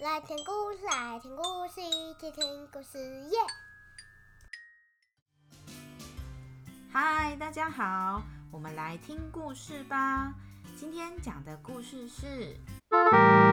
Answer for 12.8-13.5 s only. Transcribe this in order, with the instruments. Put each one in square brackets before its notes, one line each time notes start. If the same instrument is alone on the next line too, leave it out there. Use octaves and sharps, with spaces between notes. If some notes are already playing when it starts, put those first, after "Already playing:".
[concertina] F4 A4
A4
[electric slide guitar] A2 E3 G3 [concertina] G4 A#4